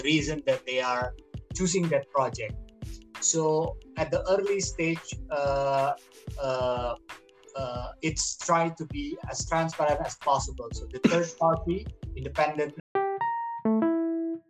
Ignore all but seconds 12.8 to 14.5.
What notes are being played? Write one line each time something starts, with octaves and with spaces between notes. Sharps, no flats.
G4
A#5
A3
E4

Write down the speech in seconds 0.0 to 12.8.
the reason that they are choosing that project. So at the early stage, uh, uh, uh, it's trying to be as transparent as possible. So the third party independent